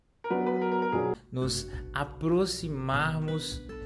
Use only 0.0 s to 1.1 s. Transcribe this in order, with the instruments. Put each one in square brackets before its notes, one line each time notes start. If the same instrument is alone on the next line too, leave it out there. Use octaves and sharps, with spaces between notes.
[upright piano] A#4
[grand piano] F#3 B3 D4 [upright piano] B4
[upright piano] B4
A#4
A#4
A#4
[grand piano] B2 F#3 D4 [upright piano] G#4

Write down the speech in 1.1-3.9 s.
nos aproximarmos